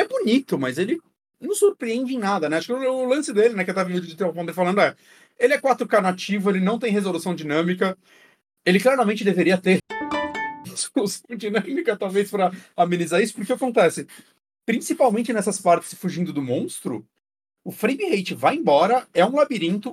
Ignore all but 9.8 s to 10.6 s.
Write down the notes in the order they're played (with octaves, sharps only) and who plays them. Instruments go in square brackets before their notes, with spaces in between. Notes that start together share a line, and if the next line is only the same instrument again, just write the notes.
[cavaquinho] A4
[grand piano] D4
[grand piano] D4 [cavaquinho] D5 B5 D6
[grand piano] D4
[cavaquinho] A4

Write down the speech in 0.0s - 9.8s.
é bonito, mas ele não surpreende em nada, né? Acho que o, o lance dele, né, que eu tava vídeo de falando é. Ele é 4K nativo, ele não tem resolução dinâmica. Ele claramente deveria ter